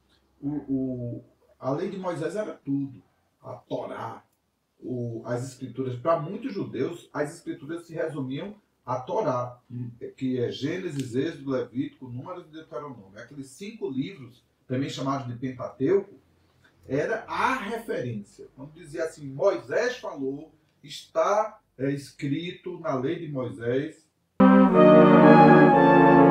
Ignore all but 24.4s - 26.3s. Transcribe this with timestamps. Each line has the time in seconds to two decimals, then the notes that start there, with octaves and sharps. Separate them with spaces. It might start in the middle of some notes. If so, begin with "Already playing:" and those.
Already playing: G3 C4
24.74 D#3 F#3 A#3 D4 D#5
25.24 G#5
25.73 D3 F3 A#3 C#4 A5